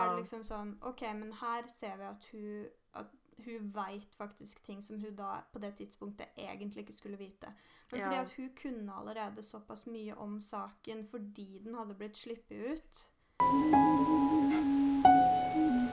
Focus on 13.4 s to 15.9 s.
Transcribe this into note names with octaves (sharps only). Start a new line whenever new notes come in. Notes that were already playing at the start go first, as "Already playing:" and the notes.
Already playing: B5
C#4
D#4
C#4 G#5
D#4
C#4
D#4
C#4
D#4
C#4
D#4
C#4
C#4 F#5
D#4
B3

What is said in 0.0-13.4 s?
er det liksom sånn OK, men her ser vi at hun at hun veit faktisk ting som hun da på det tidspunktet egentlig ikke skulle vite. Men fordi Ja. at hun kunne allerede såpass mye om saken fordi den hadde blitt sluppet ut,